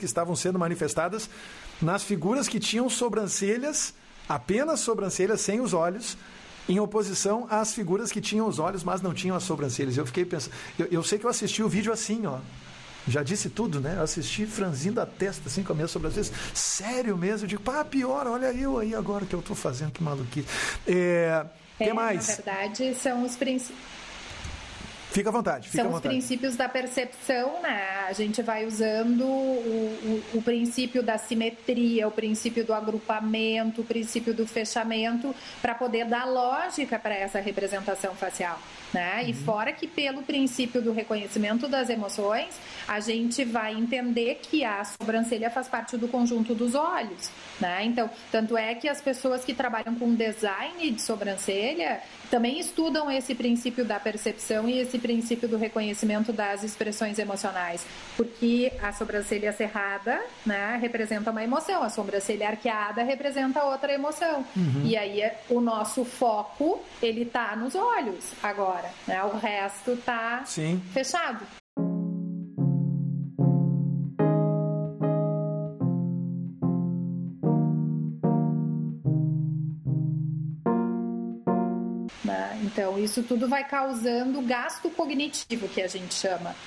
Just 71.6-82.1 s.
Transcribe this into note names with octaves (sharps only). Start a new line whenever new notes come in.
F3 G#3 C#4
C#3 F3 C4
C#3 F3 C4
D#3 G#3 C#4 G#4 D#5
D#3 G#3 C#4 G#4 D#5
C2 C3 F3 C4
C2 C3 F3 C4
D#3 F#3 A#3
D#3 F#3 A#3
C2 C3 D#3
C2 C3 D#3
F#3 A#3 F4
F#3 A#3 F4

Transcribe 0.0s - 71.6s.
estavam sendo manifestadas nas figuras que tinham sobrancelhas, apenas sobrancelhas, sem os olhos, em oposição às figuras que tinham os olhos, mas não tinham as sobrancelhas. Eu fiquei pensando. Eu, eu sei que eu assisti o vídeo assim, ó. Já disse tudo, né? Eu assisti franzindo a testa, assim, com a minha sobrancelha. Sério mesmo? Eu digo, pá, pior, olha eu aí agora que eu tô fazendo, que maluquice. É, é, que mais? Na verdade, são os princípios Fica à vontade. Fica São à vontade. os princípios da percepção, né? A gente vai usando o, o, o, princípio da simetria, o princípio do agrupamento, o princípio do fechamento, para poder dar lógica para essa representação facial. Né? Uhum. E fora que pelo princípio do reconhecimento das emoções, a gente vai entender que a sobrancelha faz parte do conjunto dos olhos. Né? Então, tanto é que as pessoas que trabalham com design de sobrancelha também estudam esse princípio da percepção e esse princípio do reconhecimento das expressões emocionais, porque a sobrancelha cerrada, né, representa uma emoção, a sobrancelha arqueada representa outra emoção. Uhum. E aí o nosso foco, ele tá nos olhos agora, né? O resto tá Sim. fechado.